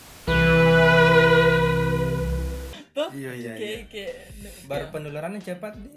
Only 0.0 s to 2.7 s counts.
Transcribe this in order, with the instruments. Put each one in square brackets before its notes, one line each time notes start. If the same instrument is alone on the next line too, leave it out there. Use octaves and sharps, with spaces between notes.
[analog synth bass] C2 [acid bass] E3 [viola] B4